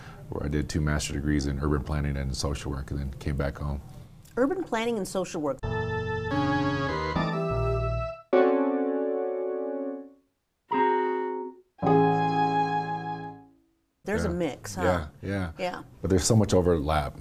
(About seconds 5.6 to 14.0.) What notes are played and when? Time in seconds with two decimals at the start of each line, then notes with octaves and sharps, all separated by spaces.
5.63 F#1 E2 A#2 A4
6.31 C#3 C#4 D4 G#4
6.88 D#2 G4 B4 C6
7.16 E3 G3 A3 C4 D#4 A5 D6
7.33 G4 E5
7.50 A#1 A#2 D#3
8.33 C4 C#4 F#4 A4 C#5 D5
10.71 C4 F#4 G#4 A#5
11.82 A1 G#4 G#5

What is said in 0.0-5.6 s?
where I did two master degrees in urban planning and social work, and then came back home. Urban planning and social work.